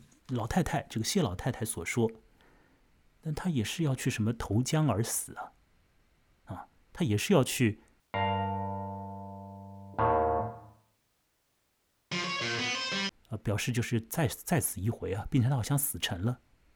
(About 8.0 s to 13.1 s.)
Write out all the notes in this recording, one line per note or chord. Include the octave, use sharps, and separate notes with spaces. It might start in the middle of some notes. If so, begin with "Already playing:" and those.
G2 A#4 F5 A#5
D#2 A2 D#3
F3
C#5
A#2
B3
C5
G3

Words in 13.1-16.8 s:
呃表示就是再再死一回啊，并且他好像死沉了。